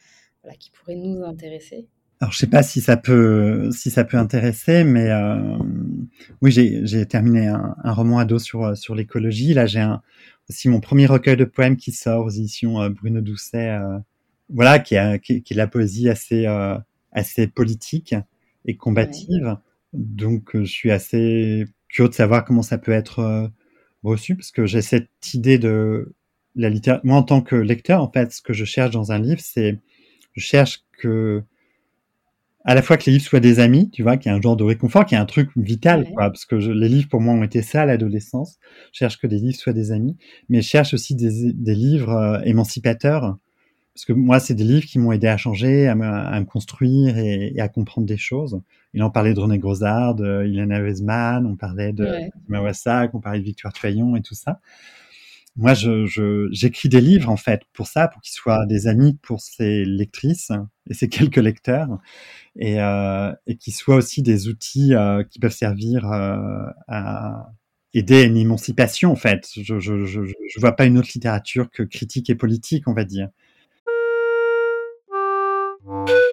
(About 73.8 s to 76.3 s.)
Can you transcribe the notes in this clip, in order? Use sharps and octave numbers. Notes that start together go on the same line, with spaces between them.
A#4
G4
G2
B4